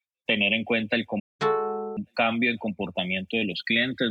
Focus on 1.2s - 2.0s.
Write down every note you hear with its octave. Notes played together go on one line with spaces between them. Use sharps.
G#3 F#4 A4